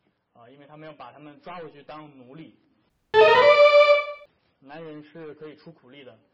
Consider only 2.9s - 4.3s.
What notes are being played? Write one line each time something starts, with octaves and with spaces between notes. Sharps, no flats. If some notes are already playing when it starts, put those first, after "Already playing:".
A4
D#5
A#4
B4
D5